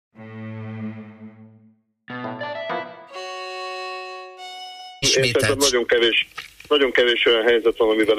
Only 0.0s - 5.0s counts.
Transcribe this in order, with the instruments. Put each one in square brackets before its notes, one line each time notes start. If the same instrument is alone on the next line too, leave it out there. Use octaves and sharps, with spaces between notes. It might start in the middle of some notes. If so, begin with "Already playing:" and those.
[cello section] A2
[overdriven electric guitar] B2
[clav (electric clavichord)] A2
[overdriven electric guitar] D5 A5
E5
[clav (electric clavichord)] F3 A#3 B3 [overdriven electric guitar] E4
[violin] F#4 C#5
F#5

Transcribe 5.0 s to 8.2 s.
ismételt... Én szerintem nagyon kevés nagyon kevés olyan helyzet van, amivel